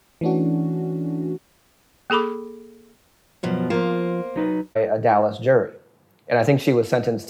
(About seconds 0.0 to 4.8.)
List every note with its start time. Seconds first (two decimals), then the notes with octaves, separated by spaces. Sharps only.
0.21 E3 A3 C#4 D4 F#4
2.10 A#3 G#4 A4 B5 D6
3.43 F#2 B2 F3
3.70 F3 A#3 F4 C5
4.36 F#3 D#4 B4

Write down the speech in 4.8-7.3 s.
a Dallas jury and I think she was sentenced